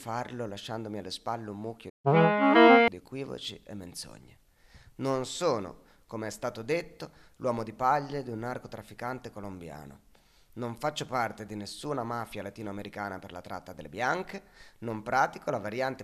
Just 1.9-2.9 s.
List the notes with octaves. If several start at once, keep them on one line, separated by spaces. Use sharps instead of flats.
C#3
E3 G#3
C#4
A#3 E4
C4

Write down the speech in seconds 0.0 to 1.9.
farlo lasciandomi alle spalle un mucchio